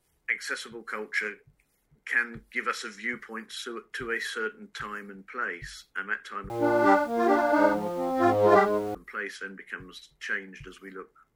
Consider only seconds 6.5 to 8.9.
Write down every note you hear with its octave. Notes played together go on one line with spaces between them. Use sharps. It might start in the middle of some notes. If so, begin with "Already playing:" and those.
Already playing: A#2
D4
G3 G4
A#3
F4
D4 G4
F4
G#2 D#4
F3
C4
G#2 F4
G#3 F4
G3 G4
G#2